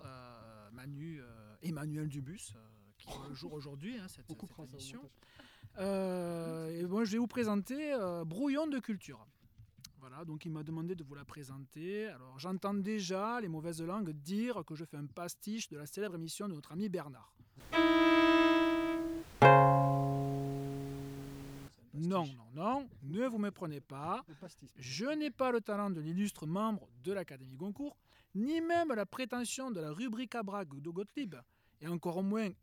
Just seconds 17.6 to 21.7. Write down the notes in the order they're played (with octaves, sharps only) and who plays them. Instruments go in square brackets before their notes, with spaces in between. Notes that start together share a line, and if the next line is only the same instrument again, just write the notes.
[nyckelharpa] D#4 E4
[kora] C#3 C5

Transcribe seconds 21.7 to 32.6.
Non, non, non, ne vous méprenez pas. Je n'ai pas le talent de l'illustre membre de l'Académie Goncourt, ni même la prétention de la rubrique à brague de Gottlieb, et encore moins